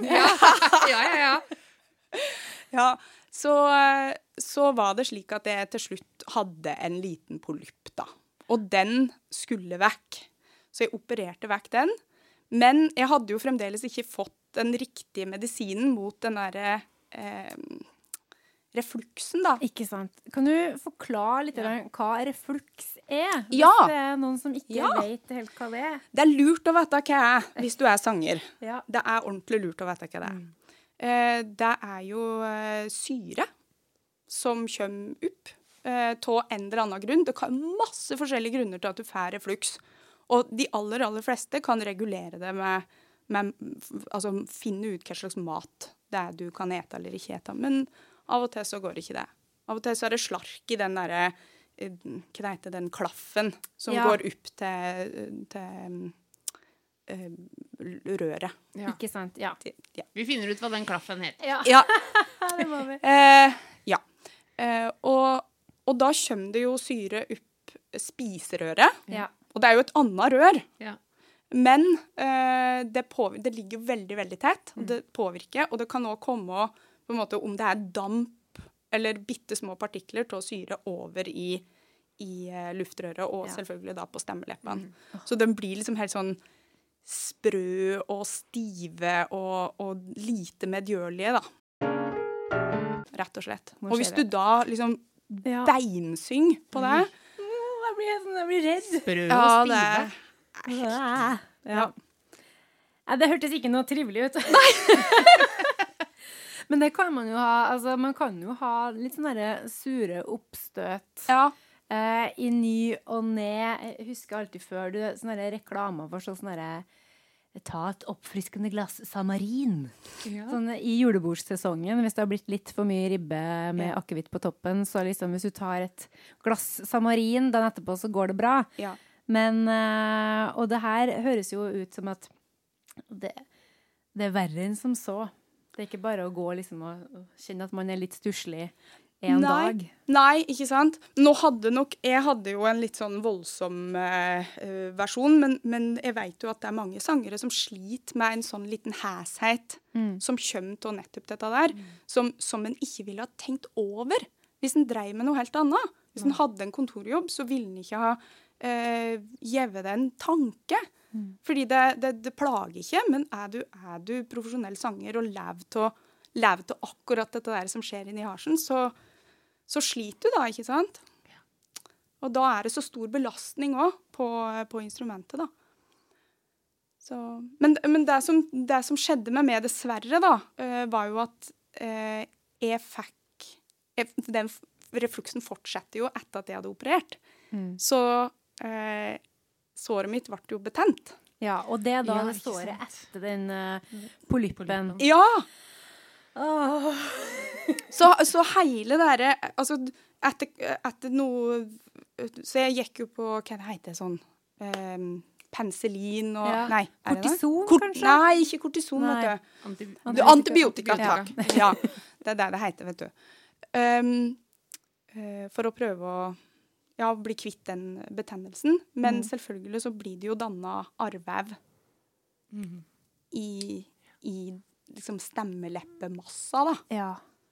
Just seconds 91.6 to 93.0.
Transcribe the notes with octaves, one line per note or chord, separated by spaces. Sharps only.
C#3 A#3 C#4 D4 A#4
G#4 A#4
A#1 B2 G4 E5 F6
D3 G#3 A3 D4